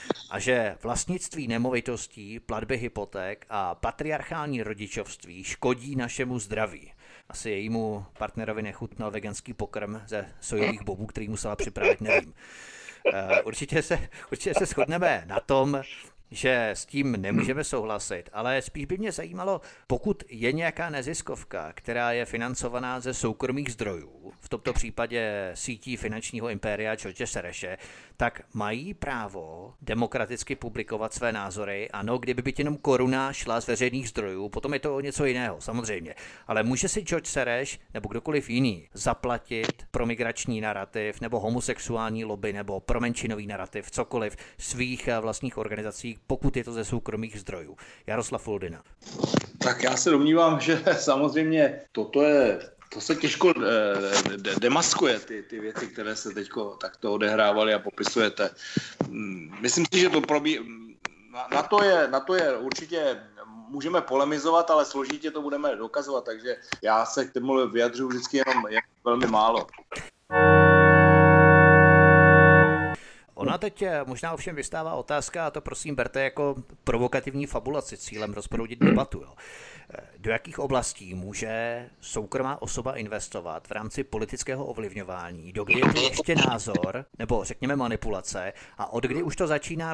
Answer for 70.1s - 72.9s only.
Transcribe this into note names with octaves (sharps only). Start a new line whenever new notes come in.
F#2 D#3 A#4 C#5 F#5 A5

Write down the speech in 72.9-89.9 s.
Ona teď možná ovšem vystává otázka, a to prosím berte jako provokativní fabulaci cílem rozproudit debatu. Jo. Eh, do jakých oblastí může soukromá osoba investovat v rámci politického ovlivňování? Do kdy je to ještě názor, nebo řekněme manipulace, a od kdy už to začíná